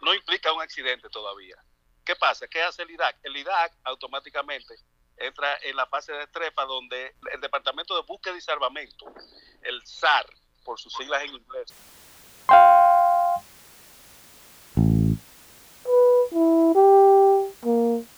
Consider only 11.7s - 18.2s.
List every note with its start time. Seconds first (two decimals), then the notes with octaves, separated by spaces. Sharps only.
12.49 F5 G5 C6
14.77 A1
15.88 B4
16.33 E4
16.76 G4
17.65 A#3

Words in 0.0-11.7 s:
no implica un accidente todavía. ¿Qué pasa? ¿Qué hace el IDAC? El IDAC automáticamente entra en la fase de trepa donde el Departamento de Búsqueda y Salvamento, el SAR, por sus siglas en inglés,